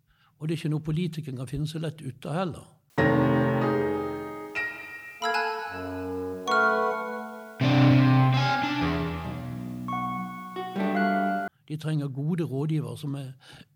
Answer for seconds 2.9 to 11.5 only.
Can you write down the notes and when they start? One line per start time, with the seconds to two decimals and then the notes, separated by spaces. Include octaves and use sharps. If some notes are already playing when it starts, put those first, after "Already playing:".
2.98 F1 C3 D#3 C#5 A#6
3.61 D#4 G#4
4.55 A#6 D7 E7
5.22 A#3 A4 F5 B5 E6 G#6
5.34 A4 G#5 A5 F#6
5.68 F#2
6.48 A3 B4 F#5 C#6 F6
7.61 C3 D4
7.91 C3
8.34 C4 G#5
8.63 D4
8.81 E2
9.24 B1
9.88 F#5 C#6
10.56 F#4
10.76 G3 A3 D4
10.95 F5 F#6